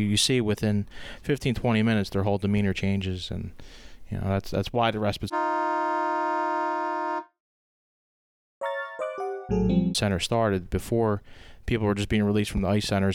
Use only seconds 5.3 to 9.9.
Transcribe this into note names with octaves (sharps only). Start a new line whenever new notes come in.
D#4 F4
C#5 E5 A#5 C#6 F6 A6
C5 D#5 D6 F#6
G4 F#5
A#1 A2 F#3 G#4 A4
F3 G3 C4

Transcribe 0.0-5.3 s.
you see within 15, 20 minutes, their whole demeanor changes. And you know that's that's why the respite